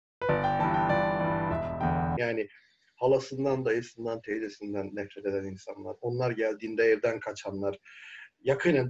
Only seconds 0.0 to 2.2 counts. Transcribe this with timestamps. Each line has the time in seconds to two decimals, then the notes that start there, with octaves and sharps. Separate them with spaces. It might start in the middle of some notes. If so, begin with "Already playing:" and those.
0.22 B4
0.29 G1 D5
0.44 G5
0.59 G2 E3 A5
0.74 G5
0.89 G1 D5
1.20 G2 E3 D5
1.50 E1 E5
1.81 E2 D3 G5